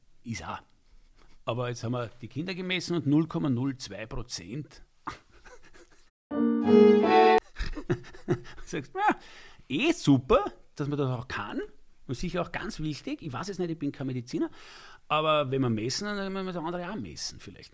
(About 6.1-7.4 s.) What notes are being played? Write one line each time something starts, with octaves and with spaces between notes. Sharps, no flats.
A#3 D4
G#2 A3 A#3 G#4
A3 E4 F#4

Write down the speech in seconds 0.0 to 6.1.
ist auch. Aber jetzt haben wir die Kinder gemessen und 0,02 Prozent.